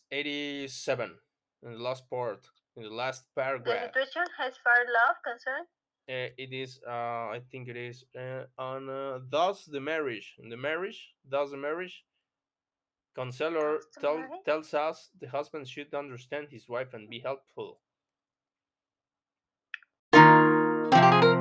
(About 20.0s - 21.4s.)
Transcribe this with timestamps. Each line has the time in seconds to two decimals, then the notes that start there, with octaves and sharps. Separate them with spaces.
20.13 D#3 A#3 D#4 F4 A#4
20.92 C4 G4
20.95 C3 F3
21.03 G4
21.12 G#4
21.22 A#4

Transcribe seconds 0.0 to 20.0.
87 in the last part in the last paragraph. The situation has far love concern. uh, it is uh, i think it is uh, on uh, thus the marriage in the marriage thus the marriage counselor tell, marriage? tells us the husband should understand his wife and be helpful